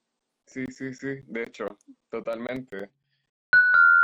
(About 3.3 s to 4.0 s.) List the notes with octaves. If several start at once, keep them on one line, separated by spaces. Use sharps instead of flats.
F#6
F6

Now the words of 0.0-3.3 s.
Sí, sí, sí, de hecho, totalmente.